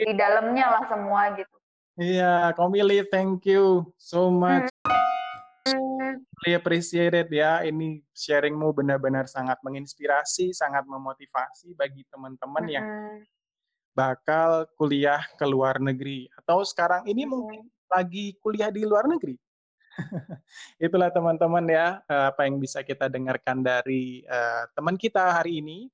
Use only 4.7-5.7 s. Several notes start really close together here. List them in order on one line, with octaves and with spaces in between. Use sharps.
D#6 F#5 F5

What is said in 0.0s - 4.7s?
Di dalamnya lah semua gitu. Iya, Komili, thank you so much.